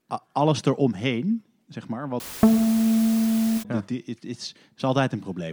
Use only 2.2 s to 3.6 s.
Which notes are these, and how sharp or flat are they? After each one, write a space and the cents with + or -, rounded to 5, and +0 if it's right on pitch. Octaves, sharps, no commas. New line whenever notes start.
A3 +30